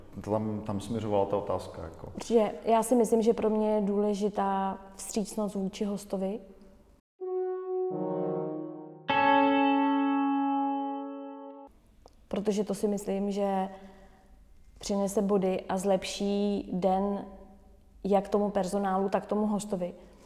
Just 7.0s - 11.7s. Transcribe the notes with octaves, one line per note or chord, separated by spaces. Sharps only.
F#4
D#3 F3 F#3
C#4 A4